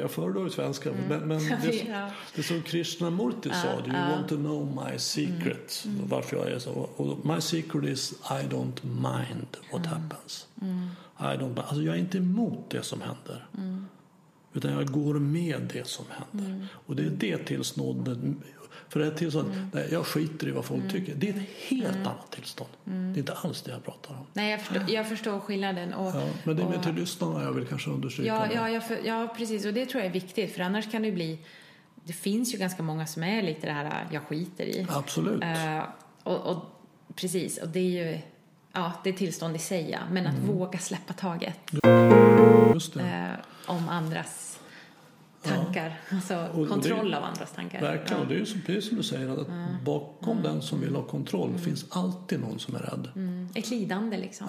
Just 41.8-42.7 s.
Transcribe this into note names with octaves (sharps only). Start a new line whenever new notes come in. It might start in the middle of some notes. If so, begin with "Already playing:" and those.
A#2 C5
G#3 A#4
A#2 A4